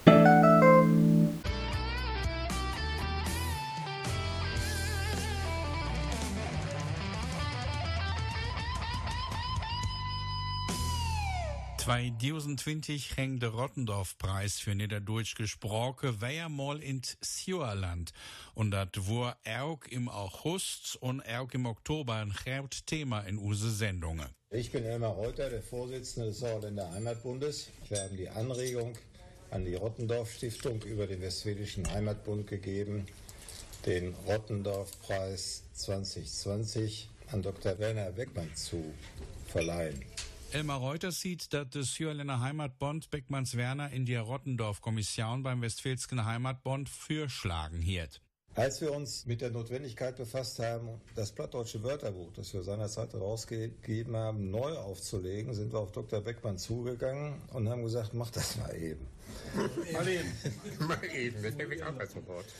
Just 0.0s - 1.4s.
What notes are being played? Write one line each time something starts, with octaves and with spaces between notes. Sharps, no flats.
E3 A3 D4 E5
F#5
E5
C5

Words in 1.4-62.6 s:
2020 hängt der Rottendorf-Preis für Niederdeutsch gesprochen, wer in Sjuerland. Und das war auch im August und auch im Oktober ein Hauptthema in unsere Sendungen. Ich bin Elmar Reuter, der Vorsitzende des Sauerländer Heimatbundes. Wir haben die Anregung an die Rottendorf-Stiftung über den Westfälischen Heimatbund gegeben, den Rottendorf-Preis 2020 an Dr. Werner Beckmann zu verleihen. Elmar Reuters sieht, dass das Syrländer Heimatbond Beckmanns Werner in die Rottendorf-Kommission beim Westfälschen Heimatbond fürschlagen hielt. Als wir uns mit der Notwendigkeit befasst haben, das plattdeutsche Wörterbuch, das wir seinerzeit herausgegeben haben, neu aufzulegen, sind wir auf Dr. Beckmann zugegangen und haben gesagt, mach das mal eben. Mal eben. Mal eben, das nehme ich auch als Wort.